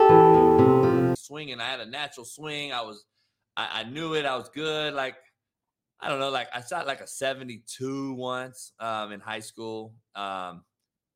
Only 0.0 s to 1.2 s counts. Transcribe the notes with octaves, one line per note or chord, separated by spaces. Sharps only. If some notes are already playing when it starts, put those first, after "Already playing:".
Already playing: G4 A4
E3
E2
C3
F3